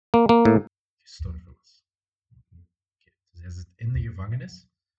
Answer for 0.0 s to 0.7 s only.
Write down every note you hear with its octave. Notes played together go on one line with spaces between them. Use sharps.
A#3
A#3
A2